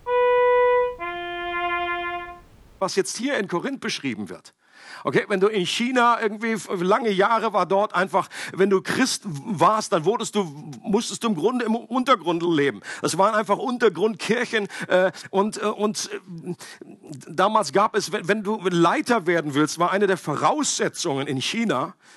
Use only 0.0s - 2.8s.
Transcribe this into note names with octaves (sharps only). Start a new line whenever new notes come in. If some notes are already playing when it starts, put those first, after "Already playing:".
B4
F4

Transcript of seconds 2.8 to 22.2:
was jetzt hier in Korinth beschrieben wird. Okay, wenn du in China irgendwie lange Jahre war dort einfach, wenn du Christ warst, dann wurdest du, musstest du im Grunde im Untergrund leben. Das waren einfach Untergrundkirchen äh, und äh, und äh, damals gab es, wenn, wenn du Leiter werden willst, war eine der Voraussetzungen in China,